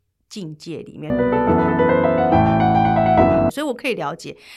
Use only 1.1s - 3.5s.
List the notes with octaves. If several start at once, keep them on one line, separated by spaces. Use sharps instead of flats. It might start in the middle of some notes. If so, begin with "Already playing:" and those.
Already playing: C2 B2 F#3 B3 D5
B4
A4
F#2 E3 B3 A4
B4
A4
B4
C5
E5
F#5
A1 A2 E3 A3 G5
G5
F#5
G5
F#5
E5
F#5
G1 F#2 E3 B3 E5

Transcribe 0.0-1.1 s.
境界里面。